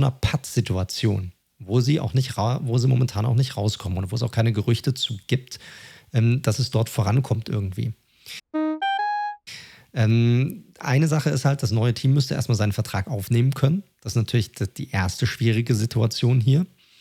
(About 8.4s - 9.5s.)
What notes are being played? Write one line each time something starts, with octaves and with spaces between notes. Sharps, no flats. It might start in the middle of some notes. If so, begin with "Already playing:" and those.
D#4
G5
G#5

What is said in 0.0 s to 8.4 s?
einer Patt-Situation, wo sie auch nicht, wo sie momentan auch nicht rauskommen und wo es auch keine Gerüchte zu gibt, ähm, dass es dort vorankommt irgendwie.